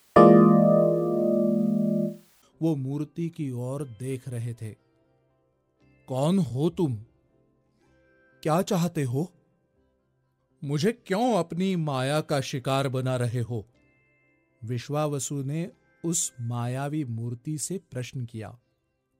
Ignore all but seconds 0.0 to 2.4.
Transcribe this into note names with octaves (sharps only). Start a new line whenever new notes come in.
E3 G#3 A#3 F4 D5 D#5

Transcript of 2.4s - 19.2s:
वो मूर्ति की ओर देख रहे थे। कौन हो तुम? क्या चाहते हो? मुझे क्यों अपनी माया का शिकार बना रहे हो? विश्वावसु ने उस मायावी मूर्ति से प्रश्न किया।